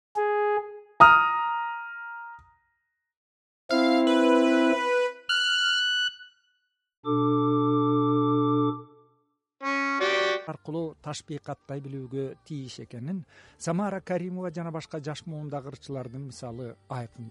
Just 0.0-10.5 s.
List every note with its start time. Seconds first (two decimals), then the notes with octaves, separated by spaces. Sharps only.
0.16 G#4
1.00 A#5 D#6 F6
3.71 C4 E4 F5
4.07 B4
5.29 F6 F#6
7.05 B2 D4 A4 D6
9.63 C#4
10.01 F#4 G4 D5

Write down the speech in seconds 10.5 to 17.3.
аркылуу ташбийкаттай билүүгө тийиш экенин самара каримова жана башка жаш муундагы ырчылардын мисалы айкын